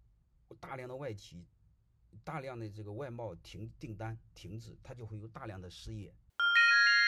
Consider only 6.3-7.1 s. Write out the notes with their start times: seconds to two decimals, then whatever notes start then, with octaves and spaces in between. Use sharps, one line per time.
6.40 F6
6.56 A#6 D#7
6.71 G#6
6.86 C7 F7